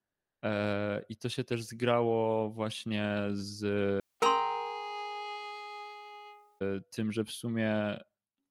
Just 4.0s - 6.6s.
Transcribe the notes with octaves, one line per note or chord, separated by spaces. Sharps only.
G#4 A#4 G5 A#5 C6 D#6